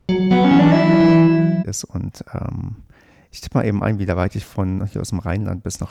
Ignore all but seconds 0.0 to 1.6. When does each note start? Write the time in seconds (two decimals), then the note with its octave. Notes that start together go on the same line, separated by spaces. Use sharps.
0.09 F#3
0.31 F#3 B3
0.44 C#4
0.51 E3
0.59 D4
0.72 F#3 E4
1.00 E3
1.27 F#3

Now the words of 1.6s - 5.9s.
ist. Und ähm, ich tippe mal eben ein, wie weit ich von hier aus dem Rheinland bis nach